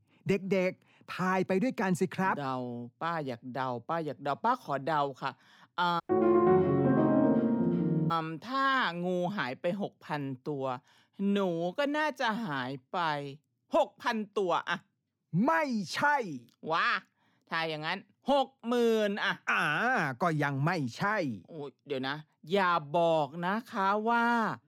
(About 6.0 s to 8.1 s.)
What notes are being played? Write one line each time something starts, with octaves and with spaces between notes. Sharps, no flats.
A2 F#4
F4
F4
F#2 F#4
C#3
A2 C4
D#4
C#4
A2 A#3
F2
D#3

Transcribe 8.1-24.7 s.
ถ้างูหายไปหกพันตัวหนูก็น่าจะหายไปหกพันตัวอะไม่ใช่ว้าถ้าอย่างนั้นหกหมื่นอะอ่าก็ยังไม่ใช่โอ้ยเดี๋ยวนะอย่าบอกนะคะว่า